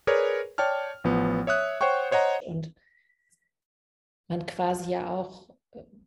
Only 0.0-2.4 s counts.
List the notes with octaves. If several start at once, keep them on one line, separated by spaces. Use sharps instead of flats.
G#4 A#4 B4 C#5 D5
C#5 D5 G5 A5 F6
A1 F3 B3
C#5 E5 D#6 F#6
C5 C#5 F#5 G5 C#6
C5 C#5 D#5 F#5 A#5